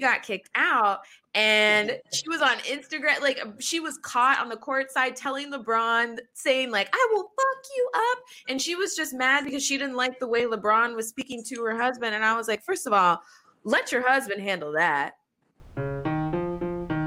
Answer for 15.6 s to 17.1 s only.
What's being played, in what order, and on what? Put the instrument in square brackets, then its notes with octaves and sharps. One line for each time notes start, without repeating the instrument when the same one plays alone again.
[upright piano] C#3
D#3
F3
F3
D#3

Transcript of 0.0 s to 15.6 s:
got kicked out. And she was on Instagram, like um, she was caught on the court side telling LeBron, saying, like, I will fuck you up. And she was just mad because she didn't like the way LeBron was speaking to her husband. And I was like, first of all, let your husband handle that.